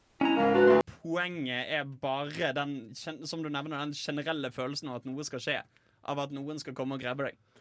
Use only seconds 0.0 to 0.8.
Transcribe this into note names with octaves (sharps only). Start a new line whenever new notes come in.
G#3 C#4 E4 A#5
C#2 G#2 A#4 F5
D4 F4 F#4 B4
D2 A3 D4 C6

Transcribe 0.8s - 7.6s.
poenget er bare den som du nevner, den generelle følelsen av at noe skal skje. Av at noen skal komme og grabbe deg.